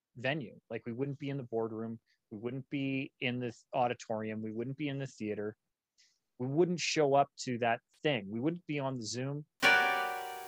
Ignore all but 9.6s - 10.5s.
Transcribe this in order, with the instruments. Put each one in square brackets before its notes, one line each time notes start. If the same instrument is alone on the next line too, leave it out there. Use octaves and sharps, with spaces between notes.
[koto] F#4 G4 A#4 B4 C#5 D5